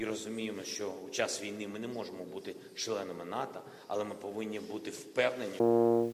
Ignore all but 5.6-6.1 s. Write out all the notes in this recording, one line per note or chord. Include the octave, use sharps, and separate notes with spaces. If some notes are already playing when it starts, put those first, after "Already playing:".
Already playing: A#2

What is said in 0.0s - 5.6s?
розуміємо, що у час війни ми не можемо бути членами НАТО, але ми повинні бути впевнені,